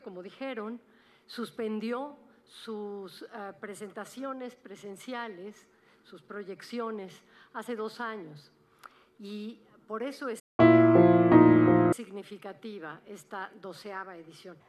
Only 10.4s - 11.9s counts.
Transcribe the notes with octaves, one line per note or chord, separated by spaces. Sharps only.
A#2 E4
F3
A#2 D#4
F3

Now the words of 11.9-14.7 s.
significativa esta doceava edición.